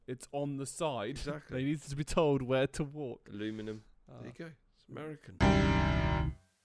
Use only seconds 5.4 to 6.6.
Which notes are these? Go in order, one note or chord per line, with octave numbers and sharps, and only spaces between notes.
D#1 C2 F#2 D#3 G3 G5